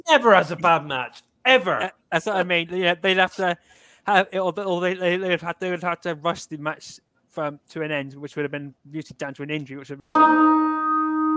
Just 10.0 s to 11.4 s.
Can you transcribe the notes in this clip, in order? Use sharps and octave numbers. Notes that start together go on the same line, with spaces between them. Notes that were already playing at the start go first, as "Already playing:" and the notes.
D#4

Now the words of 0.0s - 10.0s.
never has a bad match ever. Uh, That's what I mean. Yeah, they'd have to have, or, or they, they, they would have they would have to rush the match from to an end, which would have been usually down to an injury, which would